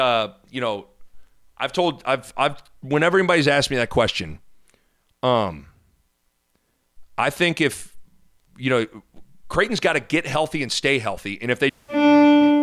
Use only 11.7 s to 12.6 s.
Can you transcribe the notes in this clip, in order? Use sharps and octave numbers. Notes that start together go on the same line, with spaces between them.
D4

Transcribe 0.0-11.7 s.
uh, you know, I've told I've I've whenever anybody's asked me that question, um, I think if you know Creighton's got to get healthy and stay healthy, and if they